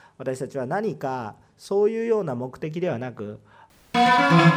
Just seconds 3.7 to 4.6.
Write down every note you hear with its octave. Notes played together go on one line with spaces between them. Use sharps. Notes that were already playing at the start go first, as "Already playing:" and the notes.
A#3
B3
C#4
E3
D#3